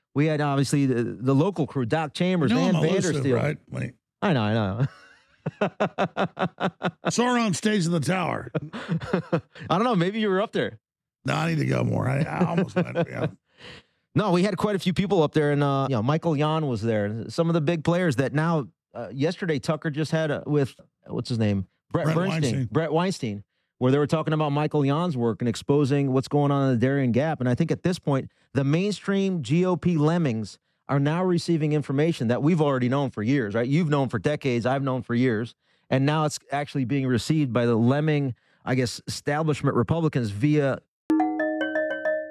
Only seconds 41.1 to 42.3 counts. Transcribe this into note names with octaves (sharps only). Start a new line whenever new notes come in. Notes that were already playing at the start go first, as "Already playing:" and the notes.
Already playing: D#4 G#4 B4
F#5
D#5
C#5
D#5
C#5
D#5